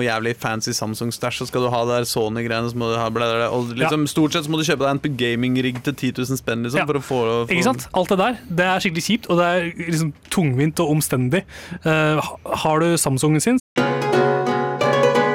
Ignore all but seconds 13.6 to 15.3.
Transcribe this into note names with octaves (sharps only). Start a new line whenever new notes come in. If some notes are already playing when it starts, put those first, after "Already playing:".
C#3 G#3 B3 F4
G#4
C#3 G#3 B3 F#4
C#3 G#3 B3
C#3 G#3 B3 D5
C#5
B4
D3 G#3 B3 B4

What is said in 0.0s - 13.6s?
jævlig fancy Samsung-stæsj, og skal du ha det Sony-greiene, så må du ha bla. Og liksom, stort sett så må du kjøpe deg en gaming-rigg til 10 000 spenn, liksom, Ja. for å få, for... Ikke sant? Alt det der det er skikkelig kjipt, og det er liksom tungvint og omstendig. Uh, har du Samsungen sin,